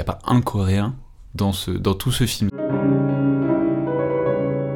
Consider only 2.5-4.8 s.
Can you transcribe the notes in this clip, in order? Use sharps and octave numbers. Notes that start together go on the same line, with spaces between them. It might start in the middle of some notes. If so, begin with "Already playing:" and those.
Already playing: C#3 G3 C#4 G#4
D#4
C#3 G3 C#4
C#4
E4
C#3 G3 D#4
B4
C#5
B4
C#3 G3 C#5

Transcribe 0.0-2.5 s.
pas un Coréen dans, tout ce film.